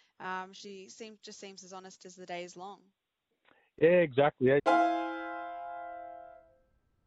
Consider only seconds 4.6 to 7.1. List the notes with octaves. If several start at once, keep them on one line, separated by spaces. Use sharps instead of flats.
E4 C5 F5 G#5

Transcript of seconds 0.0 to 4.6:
um, she seems just seems as honest as the day is long. Yeah, exactly.